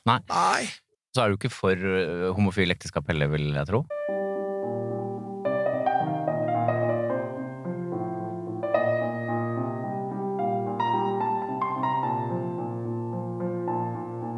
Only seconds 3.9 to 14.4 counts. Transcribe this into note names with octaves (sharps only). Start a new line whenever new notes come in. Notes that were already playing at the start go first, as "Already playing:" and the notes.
Already playing: D5
G3
G3
A#2
G3
G3
C3 D5
D#5
C3
G5
D#3
F5
A#2 D#5
F5
A#2
D#5
A#2
D5
C3 C5
C3
F3
A2
F3
A2
D5
A#2 D#5
A#2
A#2
C3
G3
G3
A#2 F5
A#2
A#5
G3
G3 A5
A5
C3
C6
C3
A#5
A#2 A5
F3
A#2
A#2
F3
F3
A#2 A5
A#2
A#2